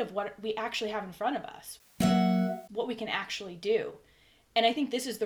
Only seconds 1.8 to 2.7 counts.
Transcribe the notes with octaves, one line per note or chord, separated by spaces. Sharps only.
F#3 A#3 F#4 E5 F#5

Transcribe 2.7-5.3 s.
what we can actually do. And I think this is the